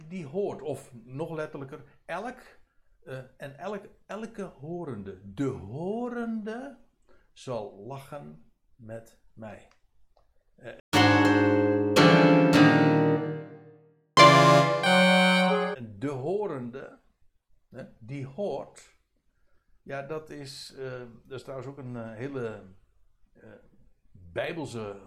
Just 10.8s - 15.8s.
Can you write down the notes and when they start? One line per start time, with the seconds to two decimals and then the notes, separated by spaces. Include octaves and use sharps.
10.93 G#2 D4 F#4 C#5 F#5 C6
11.25 C5
11.96 D3 E3 F3 G3 C#4 D4
12.53 A#2 D3 D#3
14.17 C#3 E3 F4 D5 C6
14.83 F#3 F#5 G5
15.50 G#4